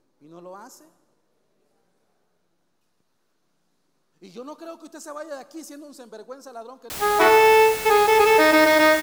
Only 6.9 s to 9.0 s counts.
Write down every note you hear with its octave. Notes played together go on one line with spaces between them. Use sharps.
G#4
E4 F#4 A4
A4
G#4
A4
G#4
A4
D#4
D#4
D#4
D#4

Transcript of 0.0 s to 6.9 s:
y no lo hace. Y yo no creo que usted se vaya de aquí siendo un sinvergüenza ladrón que